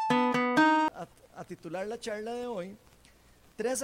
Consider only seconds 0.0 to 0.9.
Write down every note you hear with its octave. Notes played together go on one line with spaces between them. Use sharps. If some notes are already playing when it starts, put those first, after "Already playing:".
Already playing: A5
B3
B3
D#4 A#5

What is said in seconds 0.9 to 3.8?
a, a titular la charla de hoy, tres